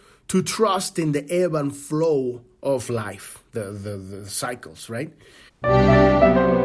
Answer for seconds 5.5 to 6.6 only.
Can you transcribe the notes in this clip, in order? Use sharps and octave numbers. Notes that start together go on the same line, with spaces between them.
C2 B2 G3 D4 G4 D5
E5
D5
C3 F#3 B3 E5
C5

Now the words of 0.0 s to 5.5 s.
to trust in the ebb and flow of life, the, the, the cycles, right?